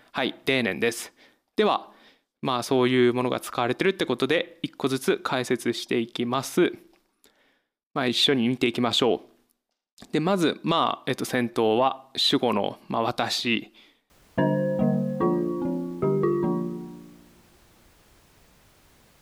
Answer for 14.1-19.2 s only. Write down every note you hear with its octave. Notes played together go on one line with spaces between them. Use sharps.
D3 G3 D4 C5
D3 G3 A#3
F3 A#3 D4 F4
F3 C4
D3 G3 D4 G4
F4
F3 A#3 D4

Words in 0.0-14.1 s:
はい、デーネンです。ではまあそういうものが使われてるってことで一個ずつ解説していきます。まあ一緒に見ていきましょう。でまずまあ、えっと、先頭は主語の、まあ、私っ